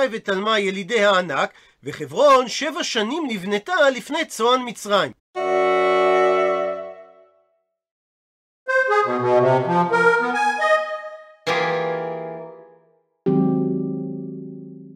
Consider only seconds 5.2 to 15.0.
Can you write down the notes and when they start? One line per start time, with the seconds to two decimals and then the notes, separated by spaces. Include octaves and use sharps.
5.37 F#2 F#4 D5 E5
8.68 C5
8.89 G#4
9.05 B2
9.20 B2
9.40 C3
9.67 F3
9.92 A#4
10.21 B3
10.34 G#5
10.60 D#5
11.47 E3 A#3 E4 F4 G4 G#4
13.26 D#3 F#3 G#3 C4 G4